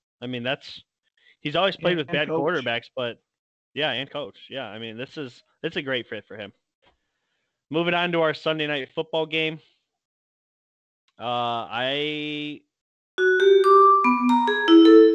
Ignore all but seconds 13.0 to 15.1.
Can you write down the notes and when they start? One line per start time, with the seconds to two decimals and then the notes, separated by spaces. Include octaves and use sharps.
13.18 F#4
13.40 G4
13.64 D6
14.04 B3
14.29 A#5
14.48 G#4
14.68 E4
14.85 A4